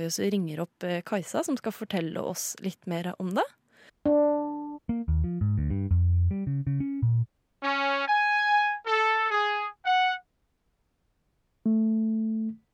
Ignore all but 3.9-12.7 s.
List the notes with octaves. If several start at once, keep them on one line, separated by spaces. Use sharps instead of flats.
D4
A#3
D#2
F3
G#2
D2
G2
F2
G3
C#3
C#3
C#4
A#2
C#4
G#5
A4
G#4
F#5
A3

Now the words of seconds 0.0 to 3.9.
vi oss og ringer opp eh, Kajsa, som skal fortelle oss litt mer om det.